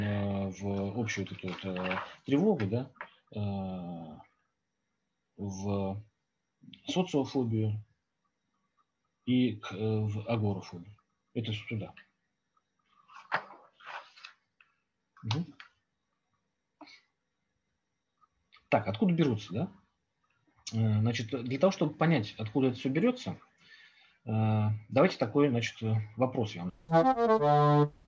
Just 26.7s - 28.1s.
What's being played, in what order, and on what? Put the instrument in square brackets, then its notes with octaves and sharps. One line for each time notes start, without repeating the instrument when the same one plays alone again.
[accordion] E3
C4
A#3
A3
D3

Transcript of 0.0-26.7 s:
э, в общую эту вот э, тревогу, да, в социофобию и в агорофобию. Это сюда. Угу. Так, откуда берутся, да? Э, значит, для того, чтобы понять, откуда это все берется, э, давайте такой значит, вопрос я вам